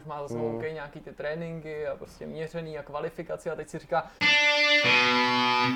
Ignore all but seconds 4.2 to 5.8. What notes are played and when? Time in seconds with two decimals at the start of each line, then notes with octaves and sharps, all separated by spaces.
4.21 D4
4.85 B2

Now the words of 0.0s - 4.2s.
už má za sebou mm. okay, nějaký ty tréninky a prostě měřený a kvalifikaci a teď si říká,